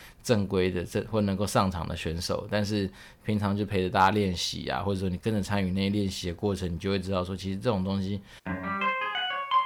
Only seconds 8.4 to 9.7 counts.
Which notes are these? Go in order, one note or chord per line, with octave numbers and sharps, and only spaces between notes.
F#2
G3
C5
G#4
F#5
C#5
C6